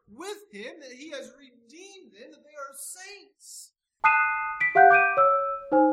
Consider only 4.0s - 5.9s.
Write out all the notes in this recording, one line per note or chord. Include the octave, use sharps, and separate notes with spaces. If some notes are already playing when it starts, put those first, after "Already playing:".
A5 D#6 F#6 C7 D#7 E7
B6 D7
G4 F5 F#5 F#6 G6
D6 G6 D7 D#7
C#5 E6
D#4 C5 G#5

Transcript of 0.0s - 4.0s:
with Him, that He has redeemed them, that they are saints.